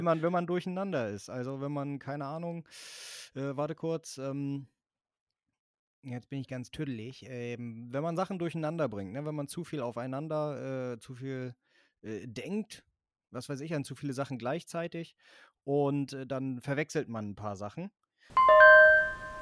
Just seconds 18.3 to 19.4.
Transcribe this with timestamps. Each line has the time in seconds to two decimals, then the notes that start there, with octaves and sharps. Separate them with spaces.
18.37 C6
18.49 D#5
18.60 G6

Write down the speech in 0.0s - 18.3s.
wenn man, wenn man durcheinander ist. Also wenn man, keine Ahnung, äh, warte kurz, ähm, jetzt bin ich ganz tüdelig. Ähm, wenn man Sachen durcheinander bringt, ne? wenn man zu viel aufeinander, äh, zu viel äh, denkt, was weiß ich, an zu viele Sachen gleichzeitig und äh, dann verwechselt man ein paar Sachen,